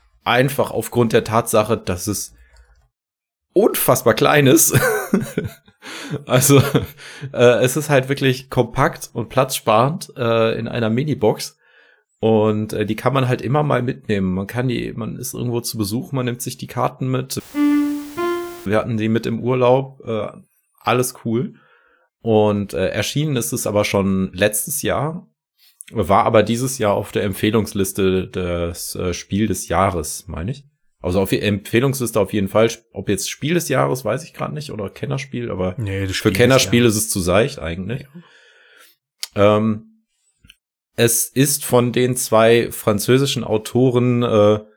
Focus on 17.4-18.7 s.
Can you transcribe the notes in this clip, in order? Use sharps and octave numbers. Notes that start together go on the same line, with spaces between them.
D4
F4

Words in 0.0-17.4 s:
Einfach aufgrund der Tatsache, dass es unfassbar klein ist. also äh, es ist halt wirklich kompakt und platzsparend äh, in einer Minibox. Und äh, die kann man halt immer mal mitnehmen. Man kann die, man ist irgendwo zu Besuch, man nimmt sich die Karten mit.